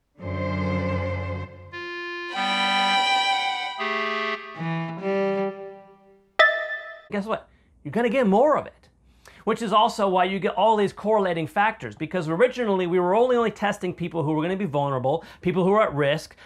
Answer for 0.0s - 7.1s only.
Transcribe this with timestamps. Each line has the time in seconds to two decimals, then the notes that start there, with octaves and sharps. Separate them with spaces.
0.19 F#2 D3 F3 C5
1.72 F4
2.35 G3 B3 G5 B5
3.31 F#5
3.79 A3 G4 G#4
4.56 E3
5.00 G3
6.39 D#5 E5 A6